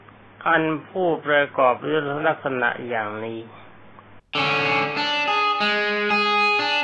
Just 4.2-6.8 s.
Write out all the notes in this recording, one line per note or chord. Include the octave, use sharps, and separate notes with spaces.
D3 C#4
D4
G#4
G#3
G#4
D4